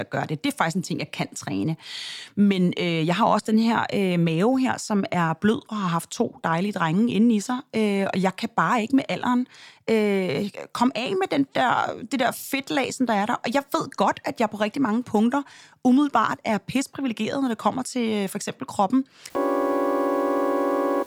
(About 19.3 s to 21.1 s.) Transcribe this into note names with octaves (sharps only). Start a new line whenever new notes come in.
C#4 D4 F4 G4 B4 C#5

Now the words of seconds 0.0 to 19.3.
at gøre det. Det er faktisk en ting, jeg kan træne. Men øh, jeg har også den her øh, mave her, som er blød og har haft to dejlige drenge inde i sig. Øh, og jeg kan bare ikke med alderen øh, komme af med den der, det der fedtlag, som der er der. Og jeg ved godt, at jeg på rigtig mange punkter umiddelbart er pisprivilegeret, når det kommer til øh, for eksempel kroppen.